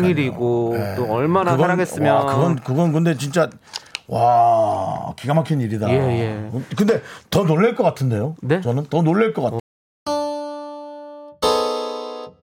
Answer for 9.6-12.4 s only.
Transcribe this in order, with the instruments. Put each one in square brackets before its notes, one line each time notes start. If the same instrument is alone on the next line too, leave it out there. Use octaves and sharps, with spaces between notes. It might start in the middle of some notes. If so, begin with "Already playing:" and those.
[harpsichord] D4
B3 D#4 G#4 A4 C5 C#5